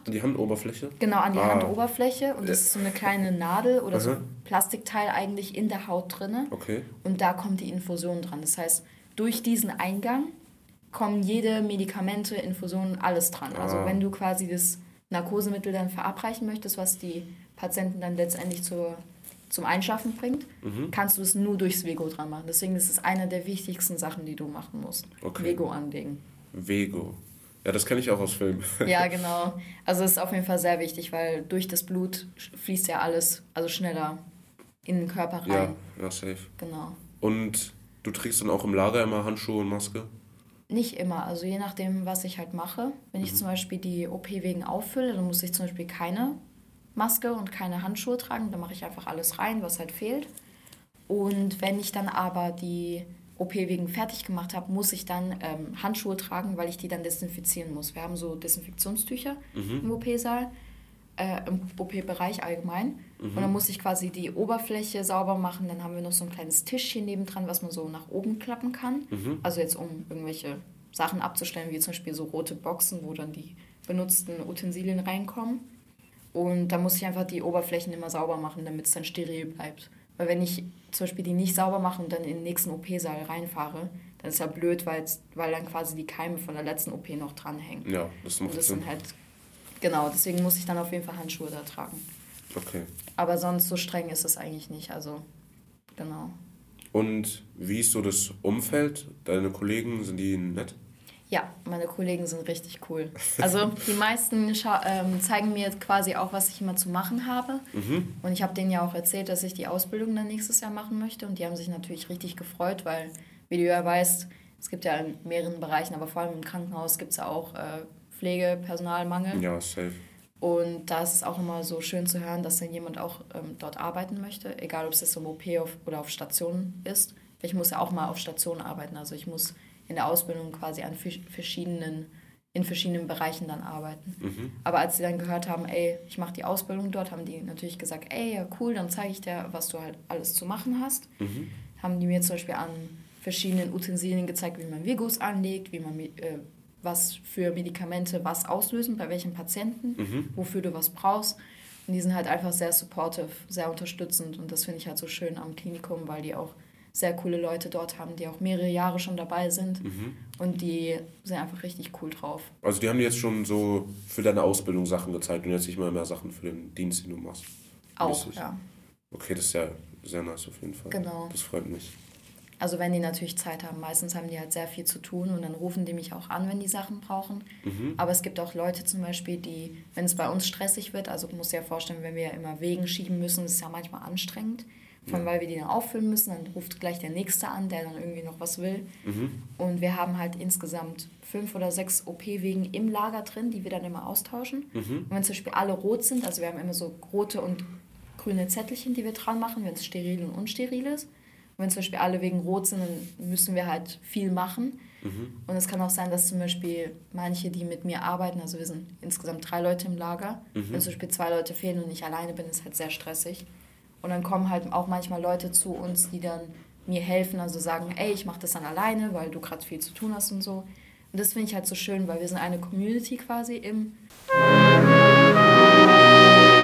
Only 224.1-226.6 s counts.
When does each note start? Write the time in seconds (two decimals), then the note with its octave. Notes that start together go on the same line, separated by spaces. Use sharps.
224.31 C3 E3 G#3 C#4 C5
224.84 C#5
225.35 B2 F#3 B3 D#4 G4 D#5
225.87 D#5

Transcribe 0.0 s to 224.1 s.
Die Handoberfläche? Genau, an die Ah. Handoberfläche. Und das ist so eine kleine Nadel oder so ein Plastikteil eigentlich in der Haut drinne. Okay. Und da kommt die Infusion dran. Das heißt, durch diesen Eingang kommen jede Medikamente, Infusionen, alles dran. Also Ah. wenn du quasi das Narkosemittel dann verabreichen möchtest, was die Patienten dann letztendlich zur, zum Einschlafen bringt, Mhm. kannst du es nur durchs Vego dran machen. Deswegen ist es eine der wichtigsten Sachen, die du machen musst. Okay. Vego anlegen. Vego. Ja, das kenne ich auch aus Filmen. ja, genau. Also es ist auf jeden Fall sehr wichtig, weil durch das Blut fließt ja alles, also schneller in den Körper rein. Ja, ja, safe. Genau. Und du trägst dann auch im Lager immer Handschuhe und Maske? Nicht immer, also je nachdem, was ich halt mache. Wenn ich zum Beispiel die OP wegen auffülle, dann muss ich zum Beispiel keine Maske und keine Handschuhe tragen. Dann mache ich einfach alles rein, was halt fehlt. Und wenn ich dann aber die OP wegen fertig gemacht habe, muss ich dann ähm, Handschuhe tragen, weil ich die dann desinfizieren muss. Wir haben so Desinfektionstücher mhm. im OP-Saal, äh, im OP-Bereich allgemein. Mhm. Und dann muss ich quasi die Oberfläche sauber machen. Dann haben wir noch so ein kleines Tischchen nebendran, was man so nach oben klappen kann. Mhm. Also jetzt um irgendwelche Sachen abzustellen, wie zum Beispiel so rote Boxen, wo dann die benutzten Utensilien reinkommen. Und da muss ich einfach die Oberflächen immer sauber machen, damit es dann steril bleibt. Weil wenn ich zum Beispiel die nicht sauber mache und dann in den nächsten OP-Saal reinfahre, dann ist ja blöd, weil, weil dann quasi die Keime von der letzten OP noch dranhängen. Ja, das macht und das Sinn. Sind halt, genau, deswegen muss ich dann auf jeden Fall Handschuhe da tragen. Okay. Aber sonst so streng ist es eigentlich nicht, also genau. Und wie ist so das Umfeld? Deine Kollegen, sind die nett? Ja, meine Kollegen sind richtig cool. Also die meisten ähm, zeigen mir quasi auch, was ich immer zu machen habe. Mhm. Und ich habe denen ja auch erzählt, dass ich die Ausbildung dann nächstes Jahr machen möchte. Und die haben sich natürlich richtig gefreut, weil, wie du ja weißt, es gibt ja in mehreren Bereichen, aber vor allem im Krankenhaus gibt es ja auch äh, Pflegepersonalmangel. Ja, safe. Und da ist es auch immer so schön zu hören, dass dann jemand auch ähm, dort arbeiten möchte, egal ob es jetzt im OP auf, oder auf Station ist. Ich muss ja auch mal auf Station arbeiten, also ich muss in der Ausbildung quasi an verschiedenen, in verschiedenen Bereichen dann arbeiten. Mhm. Aber als sie dann gehört haben, ey, ich mache die Ausbildung dort, haben die natürlich gesagt, ey, ja cool, dann zeige ich dir, was du halt alles zu machen hast. Mhm. Haben die mir zum Beispiel an verschiedenen Utensilien gezeigt, wie man Virus anlegt, wie man äh, was für Medikamente was auslösen, bei welchen Patienten, mhm. wofür du was brauchst. Und die sind halt einfach sehr supportive, sehr unterstützend und das finde ich halt so schön am Klinikum, weil die auch sehr coole Leute dort haben, die auch mehrere Jahre schon dabei sind. Mhm. Und die sind einfach richtig cool drauf. Also die haben dir jetzt schon so für deine Ausbildung Sachen gezeigt und jetzt nicht mal mehr Sachen für den Dienst, den du machst. Auch, Mäßig. ja. Okay, das ist ja sehr nice auf jeden Fall. Genau. Das freut mich. Also wenn die natürlich Zeit haben, meistens haben die halt sehr viel zu tun und dann rufen die mich auch an, wenn die Sachen brauchen. Mhm. Aber es gibt auch Leute zum Beispiel, die, wenn es bei uns stressig wird, also muss ja vorstellen, wenn wir ja immer Wegen schieben müssen, das ist ja manchmal anstrengend von ja. weil wir die dann auffüllen müssen. Dann ruft gleich der Nächste an, der dann irgendwie noch was will. Mhm. Und wir haben halt insgesamt fünf oder sechs OP-Wegen im Lager drin, die wir dann immer austauschen. Mhm. Und wenn zum Beispiel alle rot sind, also wir haben immer so rote und grüne Zettelchen, die wir dran machen, wenn es steril und unsteril ist. Und wenn zum Beispiel alle wegen rot sind, dann müssen wir halt viel machen. Mhm. Und es kann auch sein, dass zum Beispiel manche, die mit mir arbeiten, also wir sind insgesamt drei Leute im Lager, mhm. wenn zum Beispiel zwei Leute fehlen und ich alleine bin, ist halt sehr stressig. Und dann kommen halt auch manchmal Leute zu uns, die dann mir helfen, also sagen, ey, ich mache das dann alleine, weil du gerade viel zu tun hast und so. Und das finde ich halt so schön, weil wir sind eine Community quasi im